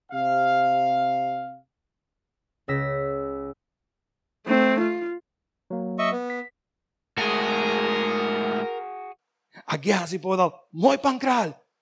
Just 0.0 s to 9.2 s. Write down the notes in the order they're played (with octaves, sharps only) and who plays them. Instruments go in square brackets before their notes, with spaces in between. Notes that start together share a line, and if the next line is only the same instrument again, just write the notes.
[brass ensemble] C3 F5
[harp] C#2 C#3 E6 A#6 B6
[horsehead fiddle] A3 C4
F4
[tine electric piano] F#3 A#3
[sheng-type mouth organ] D#5 E5 C#6
B3
[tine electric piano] B6
[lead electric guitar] A2 G#3 [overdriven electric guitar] F#4 G#4 [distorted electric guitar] A#4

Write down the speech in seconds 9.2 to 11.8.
A Gehazi povedal, môj pán kráľ,